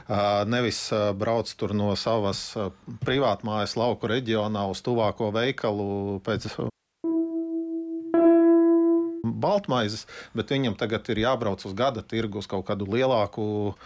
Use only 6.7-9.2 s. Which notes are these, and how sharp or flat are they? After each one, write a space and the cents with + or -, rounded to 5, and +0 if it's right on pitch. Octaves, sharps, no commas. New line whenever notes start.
E4 -5
E4 +25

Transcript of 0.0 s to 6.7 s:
Nevis brauc tur no savas privātmājas lauku reģionā uz tuvāko veikalu pēc